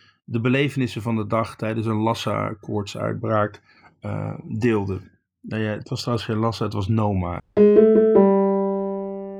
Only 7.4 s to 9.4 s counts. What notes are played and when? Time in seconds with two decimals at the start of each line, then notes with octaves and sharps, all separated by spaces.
7.57 G#3
7.76 A3
7.95 A3
8.15 G3